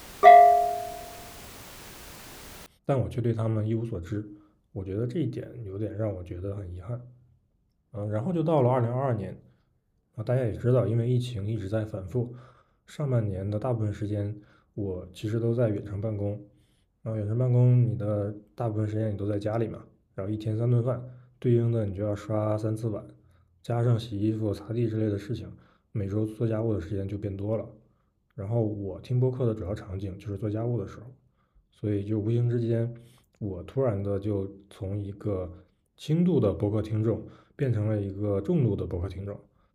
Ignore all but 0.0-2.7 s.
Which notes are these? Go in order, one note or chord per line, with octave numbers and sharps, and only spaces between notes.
G#4 E5 F5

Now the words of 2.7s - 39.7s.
但我却对他们一无所知。我觉得这一点有点让我觉得很遗憾。嗯，然后就到了二零二二年，啊，大家也知道，因为疫情一直在反复，上半年的大部分时间。我其实都在远程办公，然后远程办公，你的大部分时间你都在家里嘛，然后一天三顿饭，对应的你就要刷三次碗，加上洗衣服、擦地之类的事情，每周做家务的时间就变多了。然后我听播客的主要场景就是做家务的时候，所以就无形之间，我突然的就从一个轻度的播客听众变成了一个重度的播客听众。